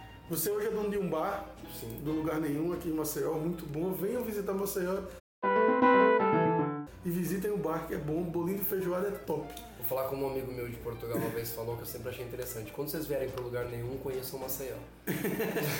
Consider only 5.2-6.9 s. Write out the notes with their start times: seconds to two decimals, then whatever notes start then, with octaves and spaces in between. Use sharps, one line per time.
5.43 G3 B4
5.56 A3
5.68 C4
5.82 C4 B4
5.94 G3
6.00 A3
6.19 G3 A4
6.33 E3
6.45 E3
6.59 D3